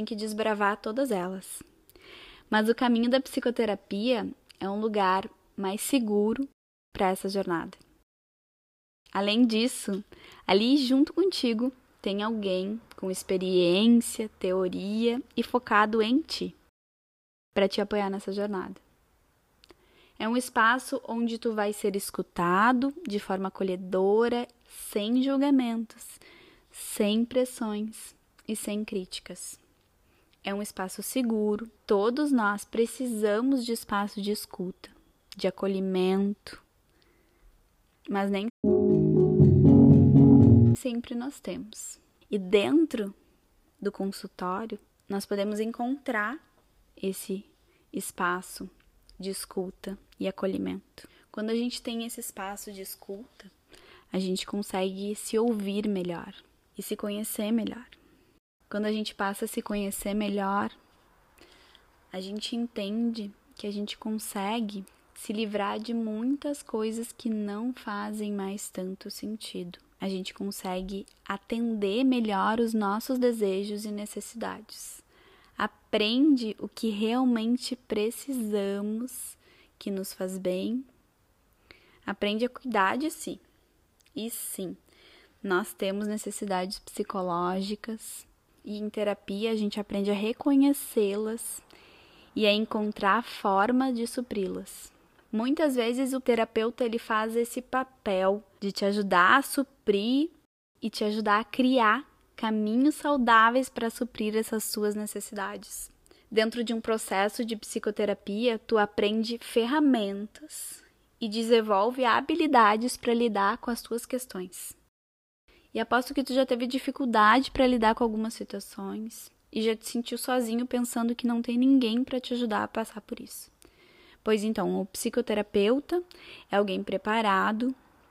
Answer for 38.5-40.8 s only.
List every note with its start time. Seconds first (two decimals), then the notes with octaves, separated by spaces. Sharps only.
38.64 G#3 F#4
38.89 D#3
39.14 G#3 F#4
39.39 C#2
39.64 C#3 A#3 C#4 G#4
39.89 C#2
40.14 C#3 A#3 C#4 G#4
40.40 A#2